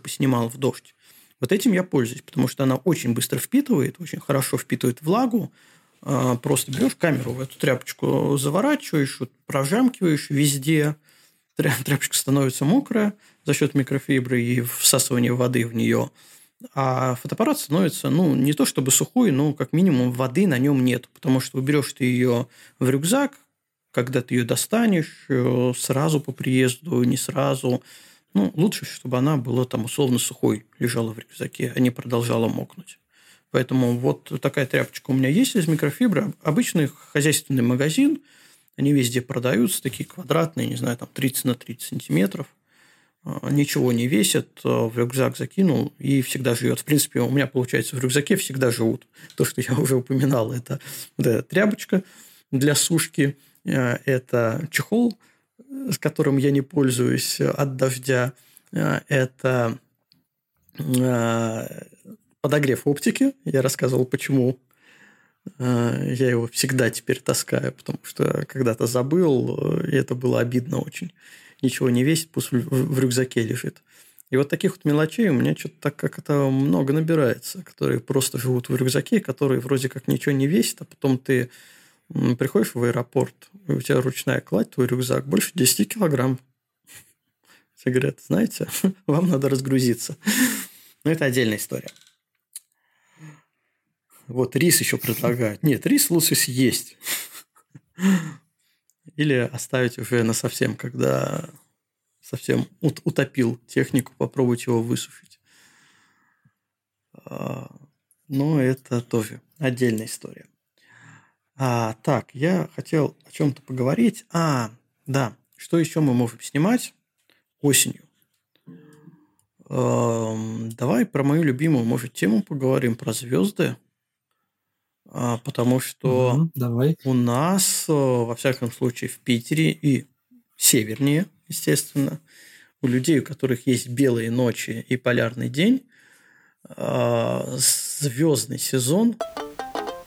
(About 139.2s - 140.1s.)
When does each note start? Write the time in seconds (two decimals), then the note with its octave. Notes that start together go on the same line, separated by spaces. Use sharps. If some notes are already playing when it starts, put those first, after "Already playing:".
139.21 E5
139.37 D4 A4
139.59 C4
139.75 G#3 C4 E4
139.87 F3 C5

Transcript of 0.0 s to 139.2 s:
поснимал в дождь, вот этим я пользуюсь, потому что она очень быстро впитывает, очень хорошо впитывает влагу. А, просто берешь камеру в эту тряпочку, заворачиваешь, вот, прожамкиваешь везде. Тряпочка становится мокрая за счет микрофибры и всасывания воды в нее. А фотоаппарат становится, ну, не то чтобы сухой, но как минимум воды на нем нет. Потому что уберешь ты ее в рюкзак, когда ты ее достанешь, э, сразу по приезду, не сразу– ну, лучше, чтобы она была там условно сухой, лежала в рюкзаке, а не продолжала мокнуть. Поэтому вот такая тряпочка у меня есть из микрофибры. Обычный хозяйственный магазин, они везде продаются, такие квадратные, не знаю, там 30 на 30 сантиметров. А, ничего не весят, а, в рюкзак закинул и всегда живет. В принципе, у меня, получается, в рюкзаке всегда живут. То, что я уже упоминал, это вот тряпочка для сушки, а, это чехол– с которым я не пользуюсь от дождя, э, это э, подогрев оптики. Я рассказывал, почему э, я его всегда теперь таскаю, потому что когда-то забыл, и это было обидно очень. Ничего не весит, пусть в рюкзаке лежит. И вот таких вот мелочей у меня что-то так как это много набирается, которые просто живут в рюкзаке, которые вроде как ничего не весят, а потом ты приходишь в аэропорт, и у тебя ручная кладь, твой рюкзак больше 10 килограмм. Все говорят, знаете, вам надо разгрузиться. Но это отдельная история. Вот рис еще предлагают. Нет, рис лучше съесть. Или оставить уже на совсем, когда совсем утопил технику, попробовать его высушить. А, но это тоже отдельная история. А, так, я хотел о чем-то поговорить. А, да, что еще мы можем снимать осенью? Эм, давай про мою любимую, может, тему поговорим, про звезды. А, потому что угу, давай. у нас, э, во всяком случае, в Питере и севернее, естественно, у людей, у которых есть белые ночи и полярный день, э, звездный сезон